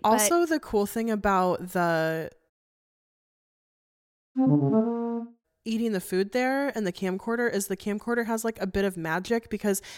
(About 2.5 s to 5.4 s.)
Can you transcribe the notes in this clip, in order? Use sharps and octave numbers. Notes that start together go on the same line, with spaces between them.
C4
D3
C#3
A3
A#3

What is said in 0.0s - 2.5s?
But- Also, the cool thing about the